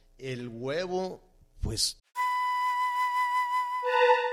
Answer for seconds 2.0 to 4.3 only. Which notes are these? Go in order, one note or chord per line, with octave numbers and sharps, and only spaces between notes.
B5
B4 A5 A#5